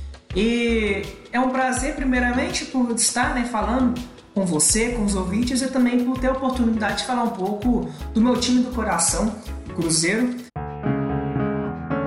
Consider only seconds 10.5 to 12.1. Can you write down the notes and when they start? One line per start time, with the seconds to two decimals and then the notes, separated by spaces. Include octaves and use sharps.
10.56 D2
10.83 C#3 G#3
11.09 D2
11.36 C#3 G#3
11.63 E2
11.90 D3 A3 C#4